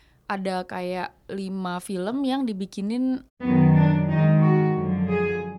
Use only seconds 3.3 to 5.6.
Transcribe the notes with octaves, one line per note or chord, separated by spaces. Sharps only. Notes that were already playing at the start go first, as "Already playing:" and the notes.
F#2 D#3 B3
D4
G#2 D#3 D#4
F#4
F#2 D3 F3
G#4